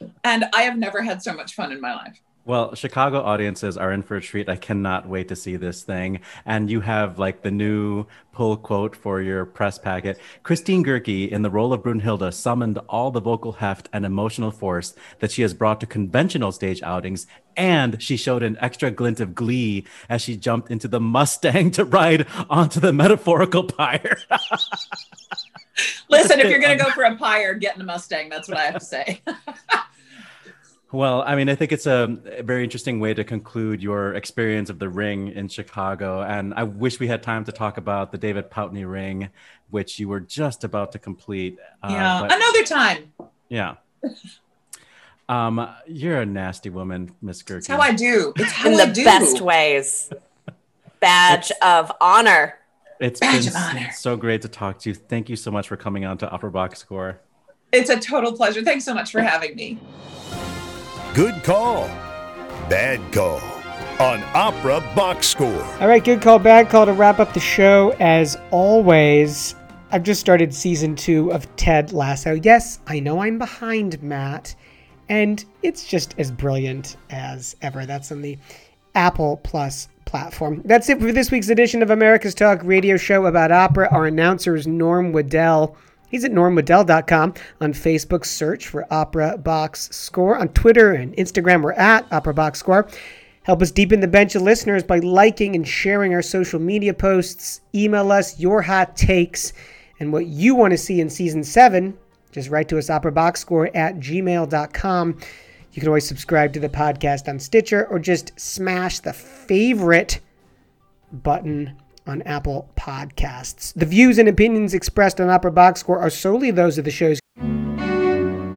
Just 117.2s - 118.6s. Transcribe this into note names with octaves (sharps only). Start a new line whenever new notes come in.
D2 B3
G3 D4 F#4
F#2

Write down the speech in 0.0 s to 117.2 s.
And I have never had so much fun in my life. Well, Chicago audiences are in for a treat. I cannot wait to see this thing. And you have like the new pull quote for your press packet. Christine Goerke, in the role of Brunhilde, summoned all the vocal heft and emotional force that she has brought to conventional stage outings. And she showed an extra glint of glee as she jumped into the Mustang to ride onto the metaphorical pyre. Listen, if you're going to go for a pyre, get in a Mustang. That's what I have to say. Well, I mean, I think it's a very interesting way to conclude your experience of the ring in Chicago. And I wish we had time to talk about the David Pountney ring, which you were just about to complete. Uh, yeah, but- another time. yeah. Um, you're a nasty woman, Miss Goerke. It's how I do. It's how in I the do. best ways. Badge of honor. It's Badge been of honor. so great to talk to you. Thank you so much for coming on to Opera Box Score. It's a total pleasure. Thanks so much for having me. Good call. Bad call on Opera Box Score. All right, good call, bad call to wrap up the show. As always, I've just started season two of Ted Lasso. Yes, I know I'm behind, Matt, and it's just as brilliant as ever. That's on the Apple Plus platform. That's it for this week's edition of America's Talk radio show about opera. Our announcer is Norm Waddell. He's at normwaddell.com. On Facebook, search for Opera Box Score. On Twitter and Instagram, we're at Opera Box Score. Help us deepen the bench of listeners by liking and sharing our social media posts. Email us your hot takes and what you want to see in season seven. Just write to us, operaboxscore at gmail.com. You can always subscribe to the podcast on Stitcher or just smash the favorite button on Apple Podcasts. The views and opinions expressed on Opera Box Score are solely those of the show's